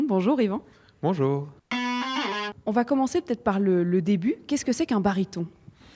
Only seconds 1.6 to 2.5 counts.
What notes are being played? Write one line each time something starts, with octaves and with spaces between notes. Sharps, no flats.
B3
C4
D4
G3
G#3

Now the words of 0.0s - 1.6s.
Bonjour Yvan. Bonjour.